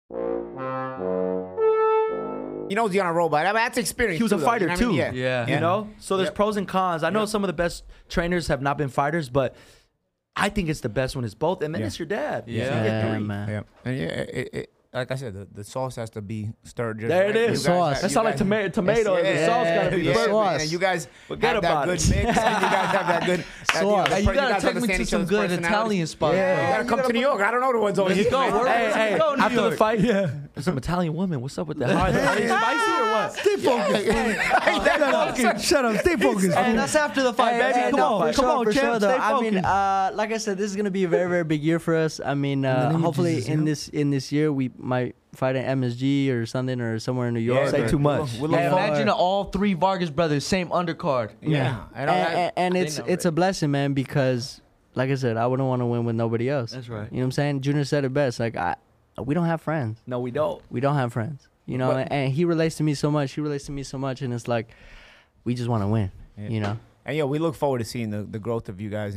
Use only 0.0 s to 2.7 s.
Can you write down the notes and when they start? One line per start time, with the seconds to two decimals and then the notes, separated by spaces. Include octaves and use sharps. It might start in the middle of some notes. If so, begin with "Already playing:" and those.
0.10 A#1
0.55 C3
0.98 F#2
1.58 A4
2.09 G#1